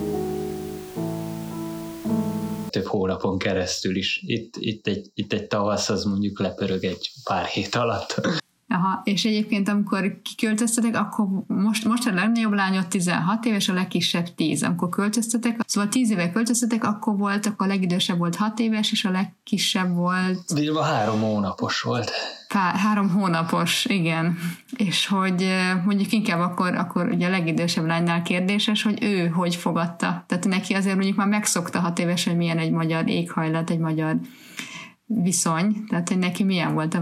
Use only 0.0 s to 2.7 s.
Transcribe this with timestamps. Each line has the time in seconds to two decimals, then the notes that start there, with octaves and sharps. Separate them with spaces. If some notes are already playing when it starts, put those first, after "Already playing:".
Already playing: E2 D#3 G#3
0.13 F#4
0.96 A2 E3 A3
1.51 E4
2.05 G#2 E3 A3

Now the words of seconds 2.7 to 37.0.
több hónapon keresztül is. Itt, itt, egy, itt egy tavasz az mondjuk lepörög egy pár hét alatt. Aha, és egyébként amikor kiköltöztetek, akkor most, most a legnagyobb lányod 16 éves, a legkisebb 10. Amikor költöztetek, szóval 10 éve költöztetek, akkor voltak, a legidősebb volt 6 éves, és a legkisebb volt... Vilma három hónapos volt. Pár, három hónapos, igen. És hogy mondjuk inkább akkor, akkor ugye a legidősebb lánynál kérdéses, hogy ő hogy fogadta. Tehát neki azért mondjuk már megszokta hat éves, hogy milyen egy magyar éghajlat, egy magyar viszony, tehát hogy neki milyen volt a